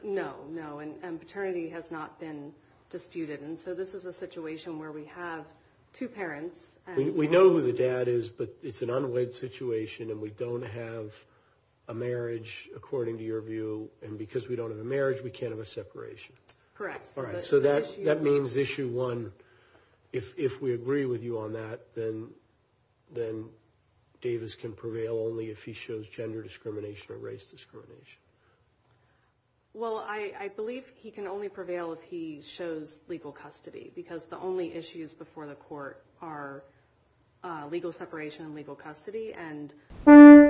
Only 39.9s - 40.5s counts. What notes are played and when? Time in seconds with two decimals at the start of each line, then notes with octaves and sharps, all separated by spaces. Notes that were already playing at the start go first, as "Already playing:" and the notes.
40.08 D4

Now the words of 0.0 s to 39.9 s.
No, no. And paternity has not been disputed. And so this is a situation where we have two parents... We know who the dad is, but it's an unwed situation and we don't have a marriage, according to your view. And because we don't have a marriage, we can't have a separation. Correct. All right. So that means issue one, if we agree with you on that, then Davis can prevail only if he shows gender discrimination or race discrimination. Well, I believe he can only prevail if he shows legal custody because the only issues before the court are uh, legal separation and legal custody, and